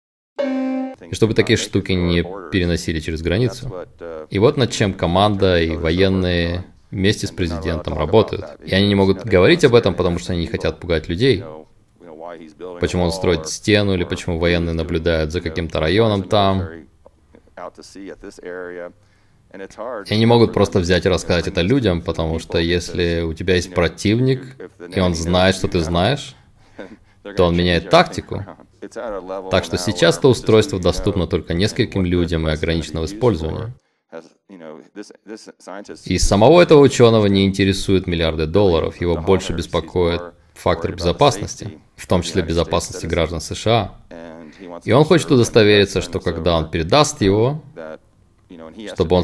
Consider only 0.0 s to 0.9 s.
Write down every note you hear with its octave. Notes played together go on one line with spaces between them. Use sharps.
C4 D#4 C#5 D5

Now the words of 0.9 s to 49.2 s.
и чтобы такие штуки не переносили через границу. И вот над чем команда и военные вместе с президентом работают. И они не могут говорить об этом, потому что они не хотят пугать людей. Почему он строит стену, или почему военные наблюдают за каким-то районом там. И они могут просто взять и рассказать это людям, потому что если у тебя есть противник, и он знает, что ты знаешь, то он меняет тактику. Так что сейчас это устройство доступно только нескольким людям и ограничено в использовании. И самого этого ученого не интересуют миллиарды долларов, его больше беспокоит фактор безопасности, в том числе безопасности граждан США. И он хочет удостовериться, что когда он передаст его, чтобы он